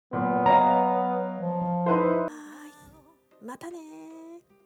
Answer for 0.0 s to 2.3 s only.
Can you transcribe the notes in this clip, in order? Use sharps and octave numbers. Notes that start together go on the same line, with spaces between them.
A#2 F#3 B3
C#5 D#5 F5 A#5
F3
D#4 E4 B4 C5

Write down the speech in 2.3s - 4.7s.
イ。またね